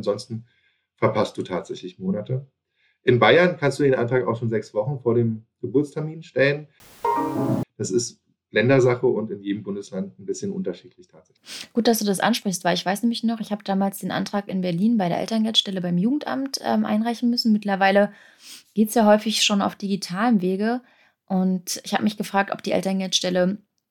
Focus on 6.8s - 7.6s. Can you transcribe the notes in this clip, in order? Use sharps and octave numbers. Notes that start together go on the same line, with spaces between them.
G#4 A#4 A#5 C6
C#3 C#4 D#4 D6
A2 C3 G#3 C#4
B1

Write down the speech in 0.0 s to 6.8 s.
Ansonsten verpasst du tatsächlich Monate. In Bayern kannst du den Antrag auch schon sechs Wochen vor dem Geburtstermin stellen.